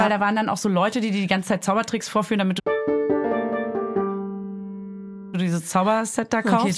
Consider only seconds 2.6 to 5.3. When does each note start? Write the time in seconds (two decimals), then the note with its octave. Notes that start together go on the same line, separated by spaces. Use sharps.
2.66 A4 D5
2.87 D4 A4
3.10 D4 G4
3.24 A#3
3.31 A3 D5
3.53 D5
3.75 G4
3.96 G3 G4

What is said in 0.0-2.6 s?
weil da waren dann auch so Leute, die dir die ganze Zeit Zaubertricks vorführen, damit